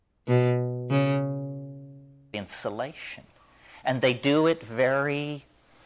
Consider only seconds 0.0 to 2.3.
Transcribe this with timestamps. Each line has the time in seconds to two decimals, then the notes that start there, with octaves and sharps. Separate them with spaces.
0.28 B2
0.90 C#3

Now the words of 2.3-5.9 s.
insulation. And they do it very